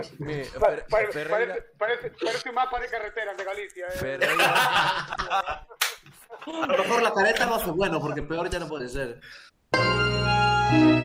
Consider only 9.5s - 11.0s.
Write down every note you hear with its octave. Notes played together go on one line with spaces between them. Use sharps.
B1 G#3 C5 F6
G#5
B2 D#4 E5